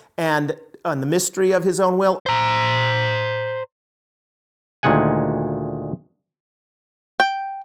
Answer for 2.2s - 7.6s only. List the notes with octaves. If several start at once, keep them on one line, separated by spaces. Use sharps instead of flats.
C5 A#5
D2 A#2 D#3 G#3 F#5 G#5
G5